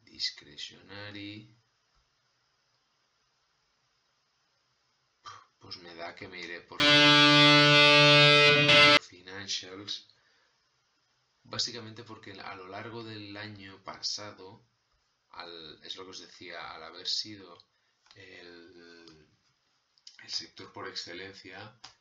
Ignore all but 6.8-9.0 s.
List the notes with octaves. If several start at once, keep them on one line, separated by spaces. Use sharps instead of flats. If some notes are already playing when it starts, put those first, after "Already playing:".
Already playing: D3
D3